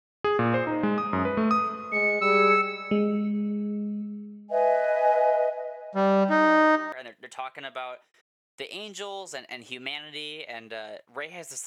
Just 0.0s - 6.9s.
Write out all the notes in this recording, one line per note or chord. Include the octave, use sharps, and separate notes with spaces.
G#4
A#2
C5
D#4
G#3
D#6
F#2
B4
A3
D#6
G#3 C#7
G3 G#4 E6
G#3
B4 D#5 E5 G#5
G3
D#4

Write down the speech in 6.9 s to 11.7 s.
and they're, they're talking about the angels and and humanity and uh Rei has this